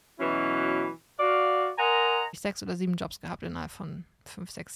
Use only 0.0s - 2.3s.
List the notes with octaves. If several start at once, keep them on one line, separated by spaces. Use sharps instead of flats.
B2 E3 F#3 C#4 E4
F#4 D5 F5
A#4 D#5 F#5 G#5 A#5 C6